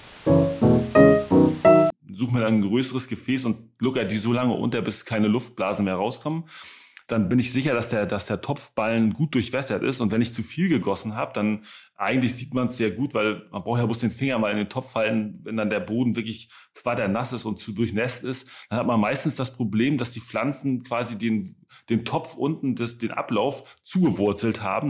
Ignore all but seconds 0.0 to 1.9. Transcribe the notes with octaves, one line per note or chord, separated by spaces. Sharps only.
F#1 F#2 E3 C#5
E2 B2 A3
E2 C#3 G#3 C#4 D#5
F#2 D#3 F#3 B3
D#3 F#3 E5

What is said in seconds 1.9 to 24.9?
suche mir dann ein größeres Gefäß und locker die so lange unter, bis keine Luftblasen mehr rauskommen dann bin ich sicher, dass der, dass der Topfballen gut durchwässert ist. Und wenn ich zu viel gegossen habe, dann eigentlich sieht man es sehr gut, weil man braucht ja bloß den Finger mal in den Topf fallen, wenn dann der Boden wirklich quadernass ist und zu durchnässt ist, dann hat man meistens das Problem, dass die Pflanzen quasi den, den Topf unten, des, den Ablauf zugewurzelt haben.